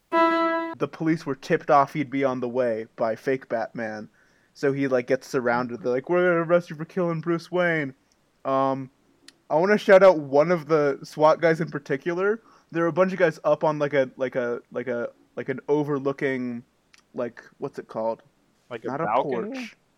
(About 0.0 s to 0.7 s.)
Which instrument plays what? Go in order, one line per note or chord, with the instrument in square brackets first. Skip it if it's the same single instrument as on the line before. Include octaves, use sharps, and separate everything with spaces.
[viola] E4